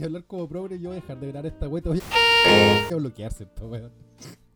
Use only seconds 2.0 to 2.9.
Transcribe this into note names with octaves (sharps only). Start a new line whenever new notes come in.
A#4
F2 G#2